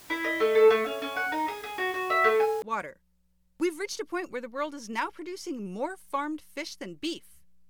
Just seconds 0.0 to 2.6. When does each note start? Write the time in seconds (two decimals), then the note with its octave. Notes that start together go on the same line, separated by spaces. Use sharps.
0.10 E4
0.24 D#5
0.40 A3
0.55 A4
0.70 A3
0.86 C#4
1.02 C#4
1.16 F#5
1.32 D#4
1.48 G#4
1.64 G#4
1.78 F#4
1.94 F#4
2.10 E5
2.24 A3
2.40 G#5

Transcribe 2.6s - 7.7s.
water. We've reached a point where the world is now producing more farmed fish than beef.